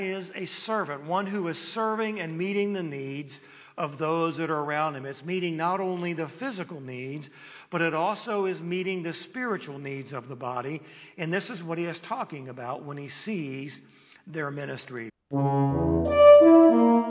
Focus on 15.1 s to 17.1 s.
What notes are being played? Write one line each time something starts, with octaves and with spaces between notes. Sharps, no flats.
C#3
E2
D5
E4
A#3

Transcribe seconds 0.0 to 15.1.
is a servant, one who is serving and meeting the needs of those that are around him. It's meeting not only the physical needs, but it also is meeting the spiritual needs of the body. And this is what he is talking about when he sees their ministry.